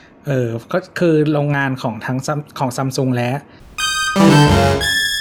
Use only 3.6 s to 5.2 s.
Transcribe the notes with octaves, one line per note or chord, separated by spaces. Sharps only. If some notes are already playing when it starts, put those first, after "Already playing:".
D#6 G6
E3 G3
D3 A4 G6
C#2 F#2 C#3
G#6 A6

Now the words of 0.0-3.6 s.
เออ ก็คือโรงงานของทั้ง Sam- ของซัมซุงและ